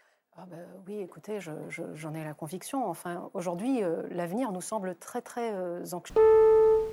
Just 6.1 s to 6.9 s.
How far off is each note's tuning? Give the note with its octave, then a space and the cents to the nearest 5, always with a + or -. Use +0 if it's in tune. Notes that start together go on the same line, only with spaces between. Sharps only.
A4 +0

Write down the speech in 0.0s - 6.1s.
Ah ben oui, écoutez, j'en ai la conviction. Enfin, aujourd'hui, euh, l'avenir nous semble très très euh,